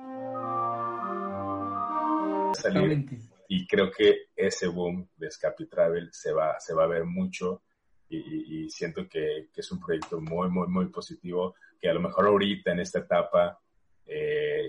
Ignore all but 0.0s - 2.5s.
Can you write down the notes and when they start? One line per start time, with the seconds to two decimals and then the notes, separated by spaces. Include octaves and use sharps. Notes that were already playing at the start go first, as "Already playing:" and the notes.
Already playing: C4
0.13 A#2
0.34 D#6
0.42 A#3 D6
0.72 F4
0.94 D6
1.01 G3 D#6
1.20 D6
1.30 G2
1.40 C6
1.60 A#3 D6
1.74 D#6
1.89 D#4 D6
2.03 C6
2.18 G3 A#5